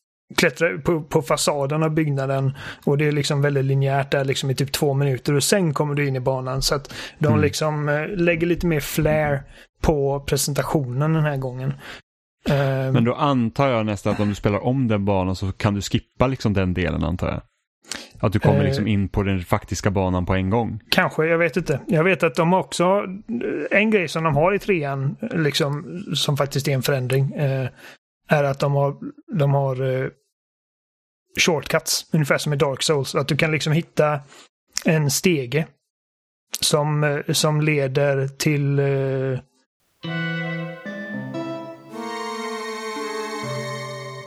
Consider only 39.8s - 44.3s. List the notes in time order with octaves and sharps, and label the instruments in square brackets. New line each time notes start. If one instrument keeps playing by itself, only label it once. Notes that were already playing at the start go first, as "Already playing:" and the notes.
[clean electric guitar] E3 [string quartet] C5 E5 F#5
[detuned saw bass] G#3 [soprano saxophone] D5
[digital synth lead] C3
[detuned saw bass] C#3 [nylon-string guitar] E4 [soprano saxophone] E5 [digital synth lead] B5
[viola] A3 [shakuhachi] A#3 [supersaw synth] C6 A#6 C#7
[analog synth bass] D4 [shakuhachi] G#4
[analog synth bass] C3 [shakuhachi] D5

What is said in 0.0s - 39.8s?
klättrar på, på fasaden av byggnaden. Och det är liksom väldigt linjärt där liksom i typ två minuter och sen kommer du in i banan. Så att de mm. liksom eh, lägger lite mer flair på presentationen den här gången. Eh, Men då antar jag nästan att om du spelar om den banan så kan du skippa liksom den delen antar jag. Att du kommer liksom in på den faktiska banan på en gång. Kanske, jag vet inte. Jag vet att de också, en grej som de har i trean, liksom, som faktiskt är en förändring, eh, är att de har, de har eh, shortcuts, ungefär som i Dark Souls. Att du kan liksom hitta en stege som, eh, som leder till eh,